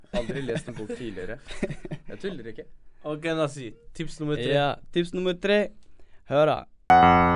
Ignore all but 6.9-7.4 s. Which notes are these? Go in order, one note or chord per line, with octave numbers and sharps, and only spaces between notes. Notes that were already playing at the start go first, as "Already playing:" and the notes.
Already playing: F2 F#5
F2